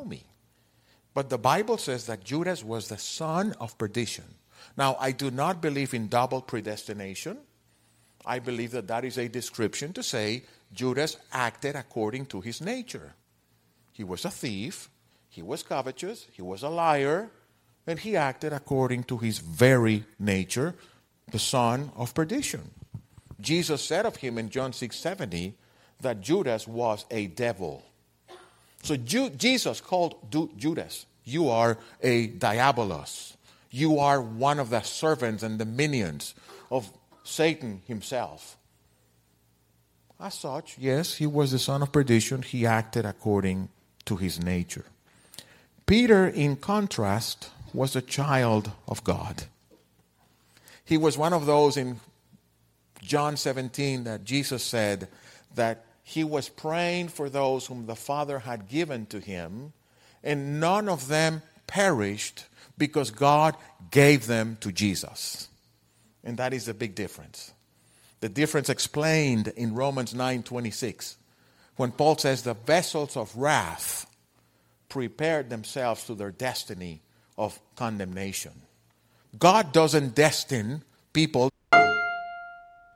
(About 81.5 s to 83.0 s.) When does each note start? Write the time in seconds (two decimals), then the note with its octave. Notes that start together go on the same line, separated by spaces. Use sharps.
81.73 F5